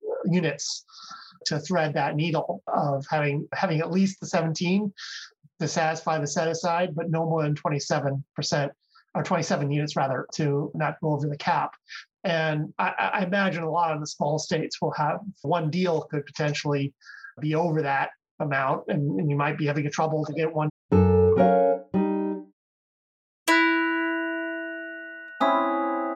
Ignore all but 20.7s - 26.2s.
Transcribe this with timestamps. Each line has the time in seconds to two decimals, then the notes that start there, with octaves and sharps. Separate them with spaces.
20.92 F#2 A4 G#5
21.36 F#3 C#4 A#4 B4 C#5 F5
21.94 G3 D#4
23.48 E4 F#6 A#6 F7
25.40 C4 C#4 E4 G#5 D#6 B6